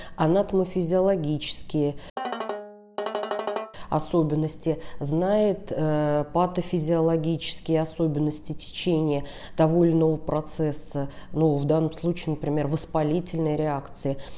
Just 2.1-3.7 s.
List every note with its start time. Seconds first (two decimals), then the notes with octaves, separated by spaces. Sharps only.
2.17 C4
2.25 B3
2.32 A#3
2.40 A3
2.49 G#3
2.98 G#3
3.06 A3
3.15 G#3
3.23 A3
3.31 G#3
3.39 A3
3.47 G#3
3.56 A3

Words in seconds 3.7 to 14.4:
особенности, знает э, патофизиологические особенности течения того или иного процесса, ну, в данном случае, например, воспалительной реакции,